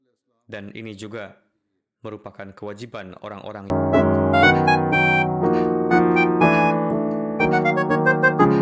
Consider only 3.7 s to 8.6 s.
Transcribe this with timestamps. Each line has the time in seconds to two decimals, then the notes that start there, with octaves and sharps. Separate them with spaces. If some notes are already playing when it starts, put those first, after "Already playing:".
Already playing: F#2 D#3 G#3 C#4
3.93 F#2 D#3 G#3 C#4 E5
4.33 F5
4.42 D#3 F#3 B3 F#5
4.67 G#5
4.92 D#3 F#3 B3 G5
5.42 F3 A#3 D#4 F#4
5.91 F3 A#3 D#4 F#4 F#5
6.16 G5
6.41 E3 A3 D4 G#5
6.90 E3 A3 D4
7.39 D#3 F#3 A#3 G5
7.53 F#5
7.65 F5
7.77 C#5
7.89 D#3 F#3 A#3 C#5
8.06 C5
8.23 C5
8.39 C#3 F3 G#3 G#4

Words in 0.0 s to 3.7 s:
dan ini juga merupakan kewajiban orang-orang